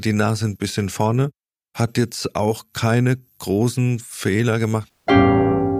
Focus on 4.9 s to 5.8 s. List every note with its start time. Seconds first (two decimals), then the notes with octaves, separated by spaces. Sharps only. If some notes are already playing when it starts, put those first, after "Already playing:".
5.08 A1 E2 G2 C#4 G4 F5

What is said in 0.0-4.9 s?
die Nase ein bisschen vorne hat jetzt auch keine großen Fehler gemacht.